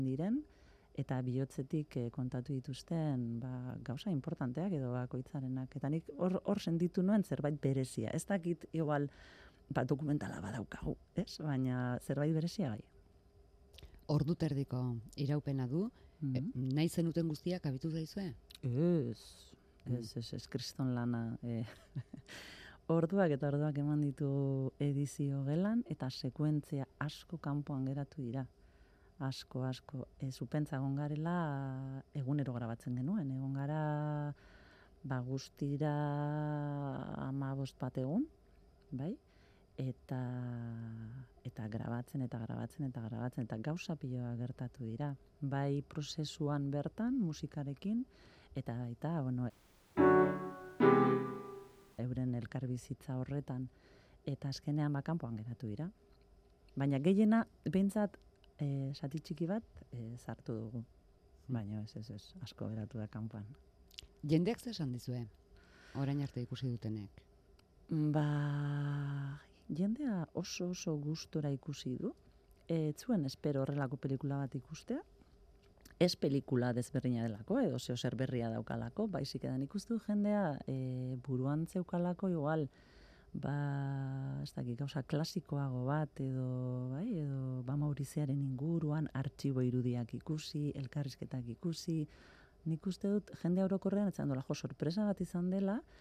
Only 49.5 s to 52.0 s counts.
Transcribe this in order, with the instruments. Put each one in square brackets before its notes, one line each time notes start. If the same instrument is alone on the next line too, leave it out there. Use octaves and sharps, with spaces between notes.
[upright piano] F#2 D3 F#3 [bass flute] F#4
[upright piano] C3 E3 G#3 B3 [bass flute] G4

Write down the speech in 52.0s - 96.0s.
euren elkarbizitza horretan, eta azkenean bakanpoan geratu dira. Baina gehiena, behintzat, e, sati txiki bat, e, sartu dugu. Baina ez, ez, ez, asko geratu da kanpoan. Jendeak zer esan dizue? Orain arte ikusi dutenek. Ba, jendea oso oso gustora ikusi du. E, zuen espero horrelako pelikula bat ikustea. Ez pelikula desberdina delako, edo zeo zer berria daukalako, baizik edan ikustu jendea e, buruan zeukalako igual, ba, ez dakik, gauza klasikoago bat, edo, bai, edo, ba, Mauriziaren inguruan, artxibo irudiak ikusi, elkarrizketak ikusi, nik uste dut jende orokorrean etzan dola, jo, sorpresa bat izan dela,